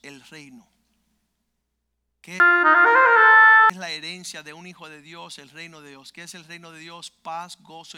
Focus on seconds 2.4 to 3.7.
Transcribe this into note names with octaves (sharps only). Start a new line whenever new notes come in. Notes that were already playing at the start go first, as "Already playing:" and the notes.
Already playing: F4
D#4
F4
A#4
C5
A#4
A4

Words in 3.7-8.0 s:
es la herencia de un hijo de Dios? El reino de Dios. ¿Qué es el reino de Dios? Paz, gozo